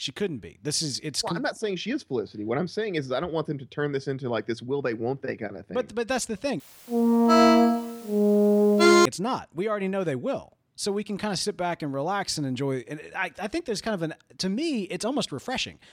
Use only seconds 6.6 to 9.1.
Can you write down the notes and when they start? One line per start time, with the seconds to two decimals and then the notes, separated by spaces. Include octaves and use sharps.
6.91 A#3
7.28 E4
8.04 G#3
8.80 F4